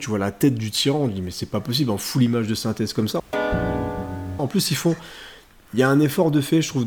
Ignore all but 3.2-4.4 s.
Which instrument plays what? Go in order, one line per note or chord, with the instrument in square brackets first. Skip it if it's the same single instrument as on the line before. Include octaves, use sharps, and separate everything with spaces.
[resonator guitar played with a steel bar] G#3 B3 D4
[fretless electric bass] A#1 F#2 E3
F#2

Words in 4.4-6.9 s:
En plus, ils font. Il y a un effort de fait, je trouve.